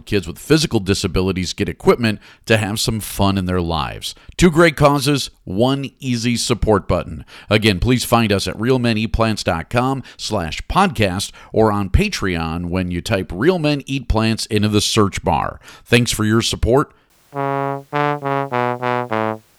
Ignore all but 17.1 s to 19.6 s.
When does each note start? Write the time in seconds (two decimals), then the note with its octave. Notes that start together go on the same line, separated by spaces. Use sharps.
17.35 C#3
17.93 D3
18.22 C#3
18.52 B2
18.81 B2
19.10 A2